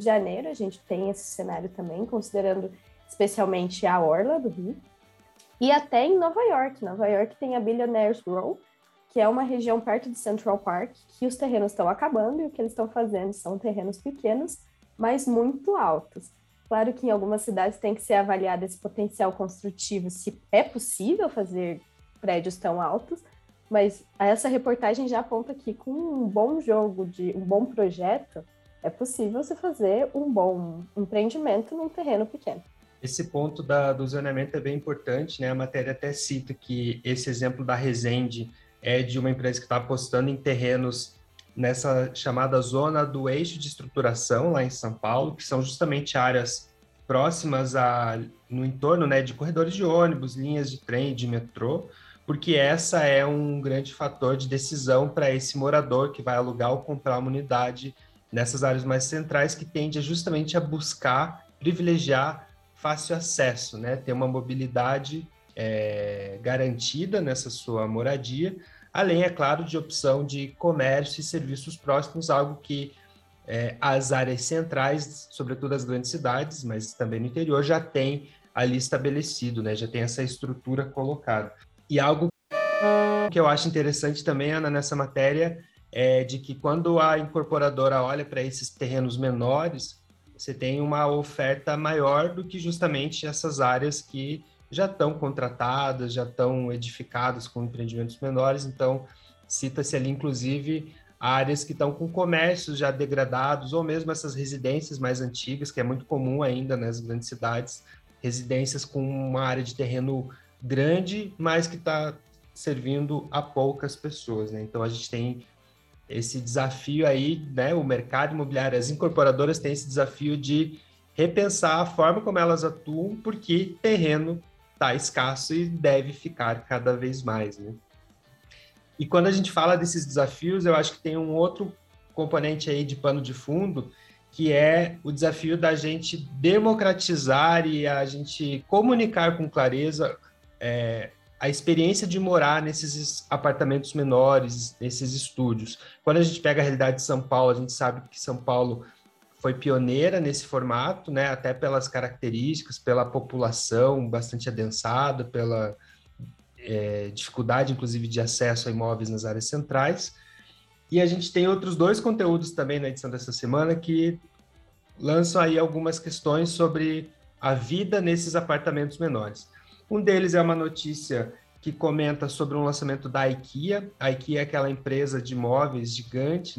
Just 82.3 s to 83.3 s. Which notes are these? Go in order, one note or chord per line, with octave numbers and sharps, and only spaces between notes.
D5 D#5
G#3